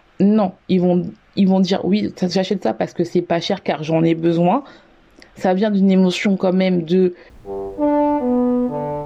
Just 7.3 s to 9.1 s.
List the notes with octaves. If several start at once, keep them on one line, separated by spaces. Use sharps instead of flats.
G2
D4
B3
D3